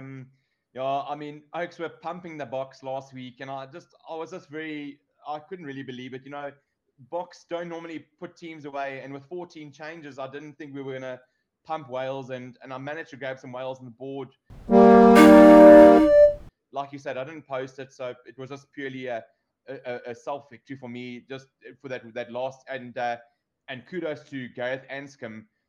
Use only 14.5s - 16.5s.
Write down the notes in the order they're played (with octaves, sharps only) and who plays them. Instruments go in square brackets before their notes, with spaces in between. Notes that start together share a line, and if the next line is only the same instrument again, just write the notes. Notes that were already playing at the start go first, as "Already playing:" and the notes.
[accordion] G3 A#3
[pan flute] D#4 [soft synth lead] D5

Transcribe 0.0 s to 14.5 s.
Um, yeah, I mean, Oaks were pumping the box last week, and I just I was just very I couldn't really believe it. You know, Boks don't normally put teams away, and with 14 changes, I didn't think we were gonna pump Wales, and and I managed to grab some Wales on the board